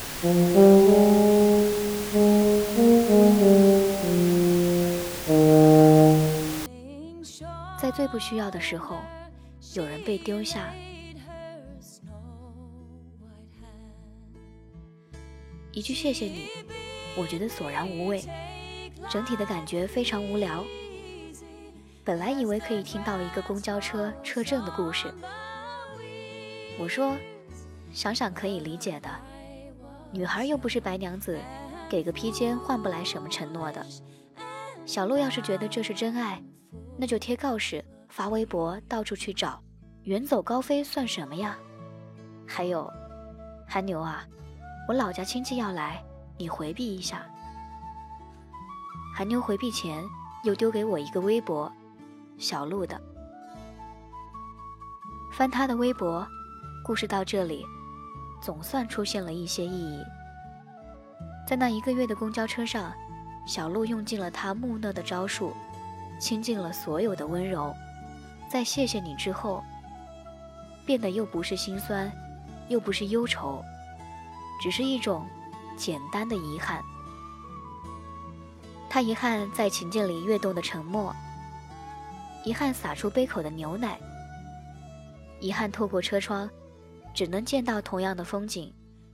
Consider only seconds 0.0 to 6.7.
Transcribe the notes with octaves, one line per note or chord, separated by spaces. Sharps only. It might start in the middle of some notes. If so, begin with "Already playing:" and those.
F3
G3
G#3
G#3
A#3
G#3
G3
F3
D#3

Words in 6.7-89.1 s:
在最不需要的时候，有人被丢下。一句谢谢你，我觉得索然无味，整体的感觉非常无聊。本来以为可以听到一个公交车车震的故事，我说，想想可以理解的，女孩又不是白娘子，给个披肩换不来什么承诺的。小鹿要是觉得这是真爱，那就贴告示、发微博，到处去找，远走高飞算什么呀？还有，韩牛啊，我老家亲戚要来，你回避一下。韩妞回避前又丢给我一个微博，小鹿的。翻他的微博，故事到这里，总算出现了一些意义。在那一个月的公交车上，小鹿用尽了他木讷的招数，倾尽了所有的温柔，在谢谢你之后，变得又不是心酸，又不是忧愁，只是一种简单的遗憾。他遗憾在琴键里跃动的沉默，遗憾洒出杯口的牛奶，遗憾透过车窗，只能见到同样的风景，